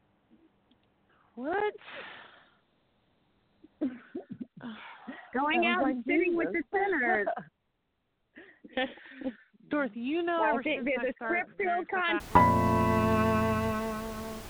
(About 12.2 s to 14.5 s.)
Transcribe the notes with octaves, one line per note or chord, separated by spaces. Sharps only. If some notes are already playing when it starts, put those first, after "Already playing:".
F2 A#2 A3 B5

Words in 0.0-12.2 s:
What? Going out like and sitting with the Jesus. sinners. Dorothy, you know Well, ever there- since there's I a started scriptural preparing for battle,